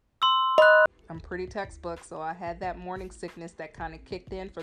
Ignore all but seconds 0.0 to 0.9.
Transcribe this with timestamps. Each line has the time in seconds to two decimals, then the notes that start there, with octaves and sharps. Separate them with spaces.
0.22 C6 E6
0.58 D#5 B5 F#6